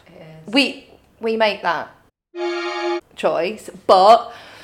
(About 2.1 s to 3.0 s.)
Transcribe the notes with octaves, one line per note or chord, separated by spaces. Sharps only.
F4 D#5 G#5 D6 F6 C#7